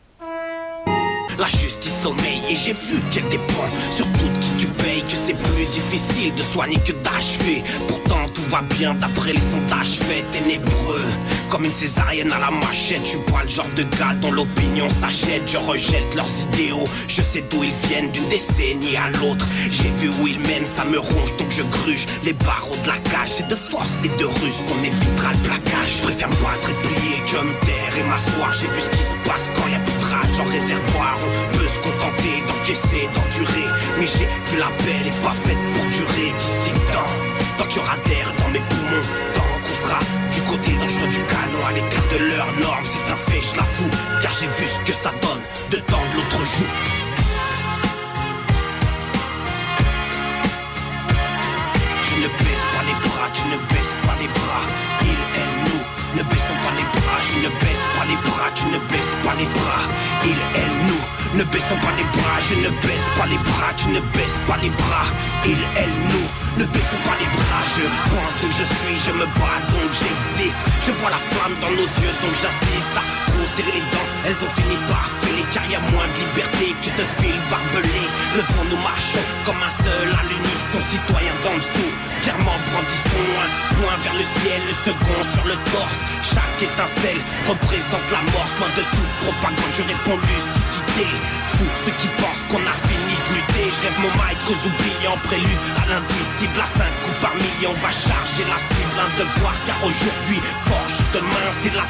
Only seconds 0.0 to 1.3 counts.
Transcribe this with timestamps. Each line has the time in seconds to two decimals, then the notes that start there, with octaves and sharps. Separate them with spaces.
0.21 E4
0.87 G#4 A#5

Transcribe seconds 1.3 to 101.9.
La justice sommeille. Et j'ai vu qu'elle dépend sur tout qui tu payes Que c'est plus difficile de soigner que Pourtant tout va bien d'après les sondages faits. Ténébreux Comme une césarienne à la machette. Je suis pas le genre de gars dont l'opinion s'achète. Je rejette leurs idéaux. Je sais d'où ils viennent d'une décennie à l'autre. J'ai vu où ils mènent, ça me ronge donc je gruge Les barreaux de la cage. C'est de force et de ruse qu'on évitera le placage je préfère me et plier que me taire et m'asseoir J'ai vu ce qui se passe quand y a plus de rage. En réservoir On peut se contenter d'encaisser, d'endurer. Mais j'ai vu la belle est pas faite pour durer. D'ici temps Tant qu'il y aura d'air dans mes poumons Tant qu'on sera du côté dangereux du canon À l'écart de leurs normes. C'est un fait, je la fous Car j'ai vu ce que ça donne de tendre l'autre joue Je ne baisse pas les bras, tu ne baisses pas les bras. Il, Je ne baisse pas les bras, tu ne baisses pas les bras. Il, elle, nous, ne baissons pas les bras Je ne baisse pas les bras, tu ne baisses pas les bras. Il, elle, nous, ne baissons pas les bras. Je pense que je suis, je me bats donc j'existe. Je vois la flamme dans nos yeux donc j'assiste. Trop les dents, elles ont fini par filer Car y a moins de liberté que de fil barbelé. Le vent nous marche comme un seul à l'unisson Citoyen d'en dessous, fièrement brandissons Un point vers le ciel, le second sur le torse. Chaque étincelle représente la mort. Loin de toute propagande, je réponds lucidité. Fou ceux qui pensent qu'on a fini de lutter. Je rêve mon mic aux oubliés en prélude à l'indicible À cinq coups par million, on va charger la cible Un devoir car aujourd'hui, forge demain C'est la